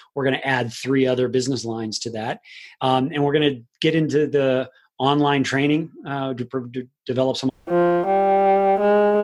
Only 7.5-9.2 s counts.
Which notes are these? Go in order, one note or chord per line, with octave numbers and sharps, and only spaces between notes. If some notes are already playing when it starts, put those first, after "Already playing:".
F3
G3
G#3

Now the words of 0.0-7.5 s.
We're going to add three other business lines to that, um, and we're going to get into the online training uh, to, to, develop some